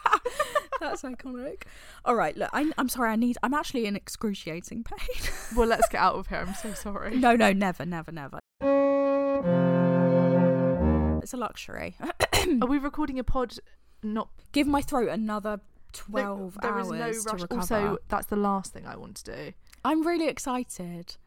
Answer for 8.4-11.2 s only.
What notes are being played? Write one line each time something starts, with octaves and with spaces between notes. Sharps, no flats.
C#4
C3 F3
D#2